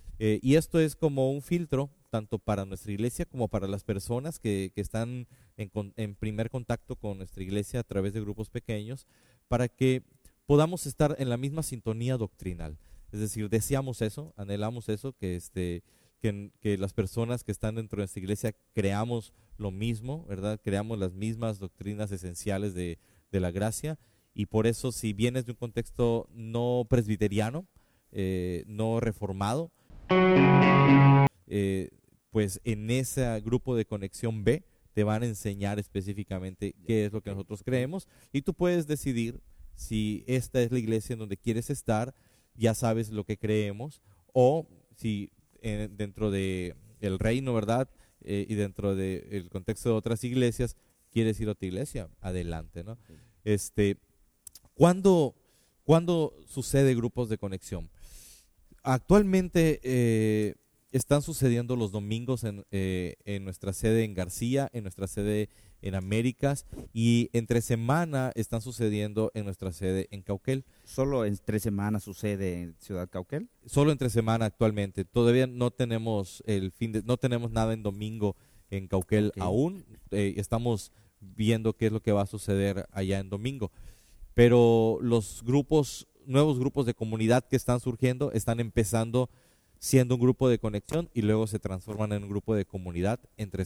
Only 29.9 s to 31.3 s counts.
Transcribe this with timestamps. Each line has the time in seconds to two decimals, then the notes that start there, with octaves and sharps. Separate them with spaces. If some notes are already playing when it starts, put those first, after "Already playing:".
30.11 F#3
30.36 C#3
30.62 C#3
30.88 C#3